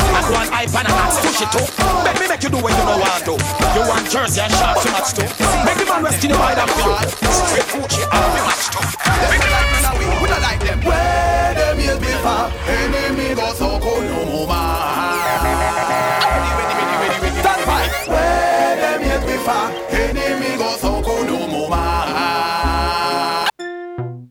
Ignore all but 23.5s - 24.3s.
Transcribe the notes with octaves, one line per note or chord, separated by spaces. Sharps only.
F4 A6
B2